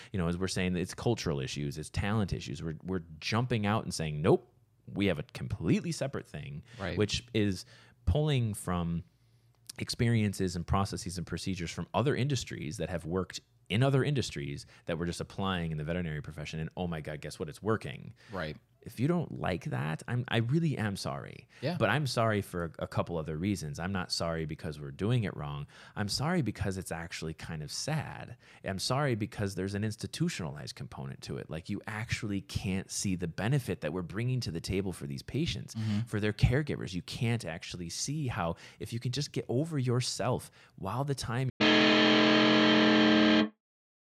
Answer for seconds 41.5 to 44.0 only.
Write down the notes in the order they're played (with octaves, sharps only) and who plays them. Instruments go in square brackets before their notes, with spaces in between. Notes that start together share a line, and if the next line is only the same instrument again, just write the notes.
[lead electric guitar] A3 D#4